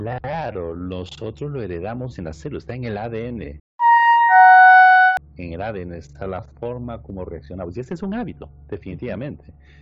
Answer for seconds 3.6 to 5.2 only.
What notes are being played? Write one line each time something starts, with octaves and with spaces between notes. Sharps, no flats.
A#5
F#5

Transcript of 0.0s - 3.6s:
Claro, nosotros lo heredamos en la célula, está en el ADN.